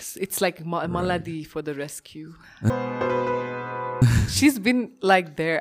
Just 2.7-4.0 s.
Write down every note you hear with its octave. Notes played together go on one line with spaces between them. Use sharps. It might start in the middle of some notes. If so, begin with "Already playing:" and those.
Already playing: B2 G#3 B3 C5
B2 C5
B4
B4